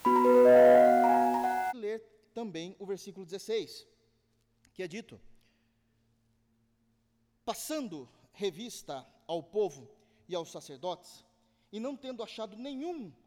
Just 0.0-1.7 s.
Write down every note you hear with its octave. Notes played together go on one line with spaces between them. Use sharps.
B3 F#4 B5
A#5
B4
B4
D#5
F5
F5
F#5
F5
A#5
G#5
A#5
G#5
A#5
F#5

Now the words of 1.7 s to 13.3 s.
ler também o versículo 16, que é dito: Passando revista ao povo e aos sacerdotes, e não tendo achado nenhum